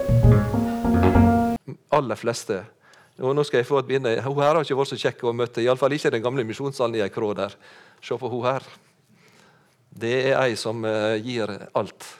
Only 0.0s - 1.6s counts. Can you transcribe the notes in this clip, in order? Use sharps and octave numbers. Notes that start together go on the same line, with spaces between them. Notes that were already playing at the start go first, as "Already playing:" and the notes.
Already playing: C#5
A#2
A#2 G#3
G#2
A#3
F#2 A#3
F2
F#2
F#2 A#3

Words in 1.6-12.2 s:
aller fleste? Og nå skal jeg få et bilde. Hun her har ikke vært så kjekk å møte. Iallfall ikke den gamle misjonssalen i ei krå der. Se på hun her. Det er ei som uh, gir alt.